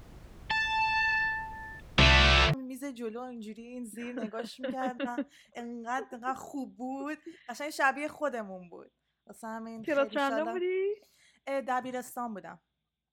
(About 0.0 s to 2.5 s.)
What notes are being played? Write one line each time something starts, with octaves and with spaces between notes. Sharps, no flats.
A5
C2 D3 F3 A3 E5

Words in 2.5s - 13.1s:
میز جلو اینجوری این زیر نگاش می‌کردم. انقدر انقدر خوب بود. قشنگ شبیه خودمون بود. واسه همین کلاس چنده بودی؟ دبیرستان بودم.